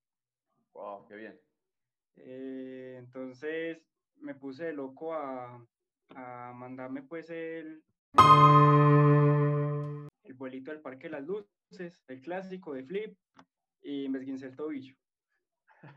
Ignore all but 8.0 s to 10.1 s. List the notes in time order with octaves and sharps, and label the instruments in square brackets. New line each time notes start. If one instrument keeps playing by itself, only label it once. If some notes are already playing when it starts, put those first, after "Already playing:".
[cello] D3 [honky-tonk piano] C6 D#6